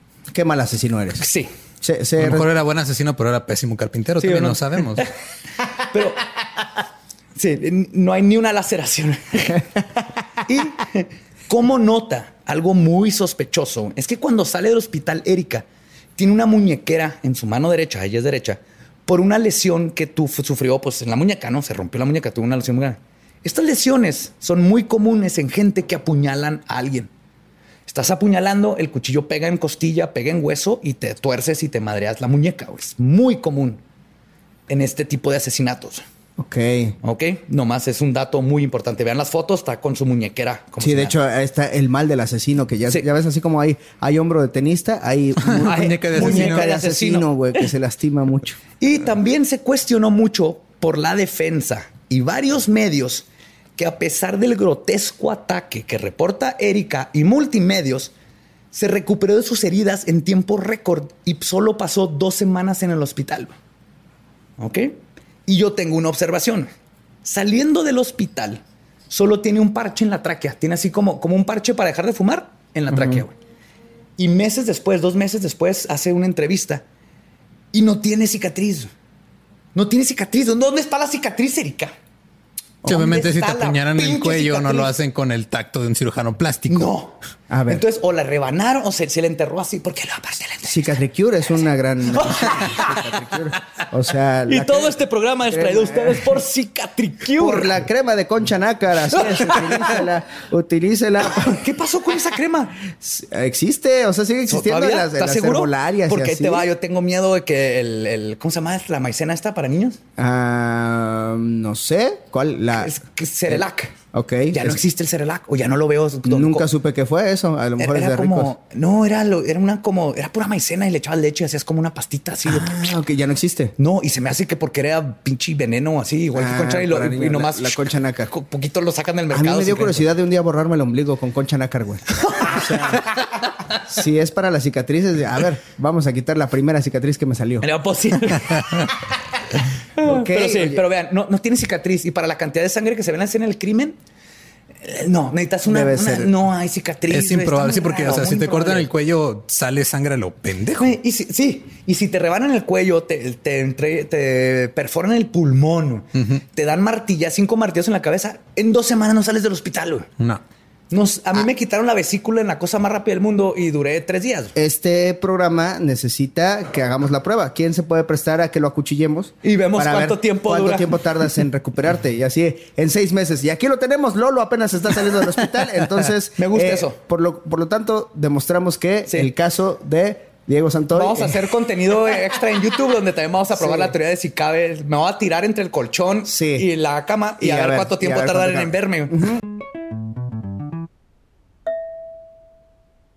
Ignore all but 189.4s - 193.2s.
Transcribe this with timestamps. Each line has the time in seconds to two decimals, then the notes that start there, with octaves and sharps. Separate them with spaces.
189.43 G#3
189.61 C#5
189.75 E4
189.91 A2
190.16 B2
190.32 A2
190.43 G2
190.60 D3
190.72 E3
191.67 E5